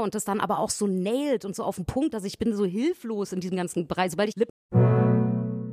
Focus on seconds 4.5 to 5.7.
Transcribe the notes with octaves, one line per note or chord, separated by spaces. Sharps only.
B2 F#3 A3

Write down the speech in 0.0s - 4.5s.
Und das dann aber auch so nailt und so auf den Punkt, dass ich bin so hilflos in diesem ganzen Bereich. Sobald ich